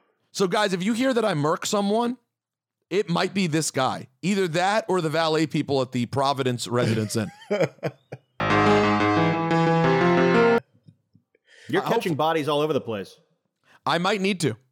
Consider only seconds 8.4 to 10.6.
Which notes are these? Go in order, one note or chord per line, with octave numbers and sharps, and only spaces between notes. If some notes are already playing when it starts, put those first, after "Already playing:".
Already playing: G#1
G#2
G#3
G#2
G#2
E3
E3
E3
E3
C3
F3
C3
A#3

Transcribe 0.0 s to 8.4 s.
So, guys, if you hear that I murk someone, it might be this guy. Either that or the valet people at the Providence Residence Inn.